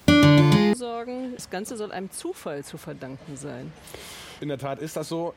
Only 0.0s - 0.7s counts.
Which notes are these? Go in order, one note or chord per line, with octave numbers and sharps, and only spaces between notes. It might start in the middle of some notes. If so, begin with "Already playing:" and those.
D4
D3
F4
G#3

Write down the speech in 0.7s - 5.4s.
sorgen. Das Ganze soll einem Zufall zu verdanken sein. In der Tat ist das so.